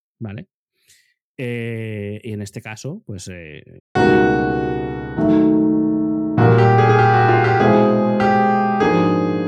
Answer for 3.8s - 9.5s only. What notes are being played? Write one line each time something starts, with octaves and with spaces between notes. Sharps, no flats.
C#2 B2 G3 A#3 D#4 F#4
D#3 F#3 A3
A#2 G3 A#3 F#4
G4
G#4
G#4
G4
F#4
F4
G4
B2 G#3 C4 E4 G#4
G4
G#2 F3 A#3 D4 F#4 G#4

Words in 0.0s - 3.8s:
¿vale? Eh, y en este caso, pues eh,